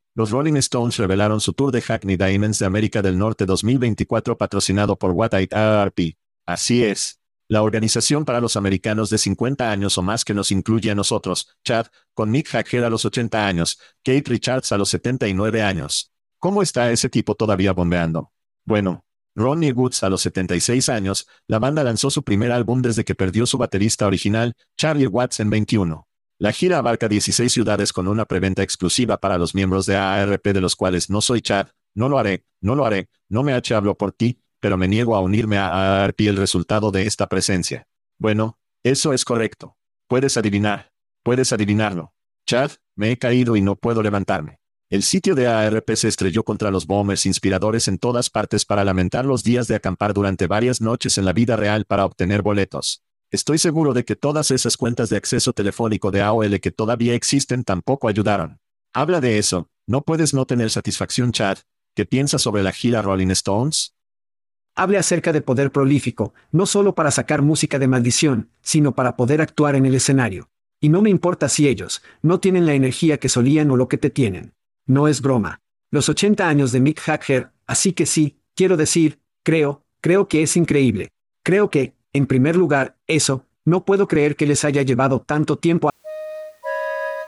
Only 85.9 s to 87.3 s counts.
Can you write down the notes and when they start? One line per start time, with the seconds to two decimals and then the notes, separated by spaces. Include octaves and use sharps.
86.03 D#5
86.63 C#5 D#5 B5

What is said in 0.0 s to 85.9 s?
Los Rolling Stones revelaron su tour de Hackney Diamonds de América del Norte 2024 patrocinado por What I ARP. Así es. La organización para los americanos de 50 años o más que nos incluye a nosotros, Chad, con Mick Jagger a los 80 años, Kate Richards a los 79 años. ¿Cómo está ese tipo todavía bombeando? Bueno, Ronnie Woods a los 76 años, la banda lanzó su primer álbum desde que perdió su baterista original, Charlie Watts en 21. La gira abarca 16 ciudades con una preventa exclusiva para los miembros de AARP de los cuales no soy Chad, no lo haré, no lo haré, no me H hablo por ti, pero me niego a unirme a AARP el resultado de esta presencia. Bueno, eso es correcto. Puedes adivinar. Puedes adivinarlo. Chad, me he caído y no puedo levantarme. El sitio de ARP se estrelló contra los bombers inspiradores en todas partes para lamentar los días de acampar durante varias noches en la vida real para obtener boletos. Estoy seguro de que todas esas cuentas de acceso telefónico de AOL que todavía existen tampoco ayudaron. Habla de eso, no puedes no tener satisfacción Chad. ¿Qué piensas sobre la gira Rolling Stones? Hable acerca de poder prolífico, no solo para sacar música de maldición, sino para poder actuar en el escenario. Y no me importa si ellos no tienen la energía que solían o lo que te tienen. No es broma. Los 80 años de Mick Hacker, así que sí, quiero decir, creo, creo que es increíble. Creo que, en primer lugar, eso, no puedo creer que les haya llevado tanto tiempo